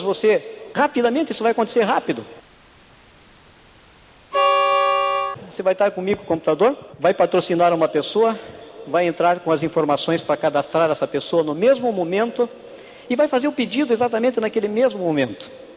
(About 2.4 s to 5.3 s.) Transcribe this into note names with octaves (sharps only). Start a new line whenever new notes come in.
G4 C#5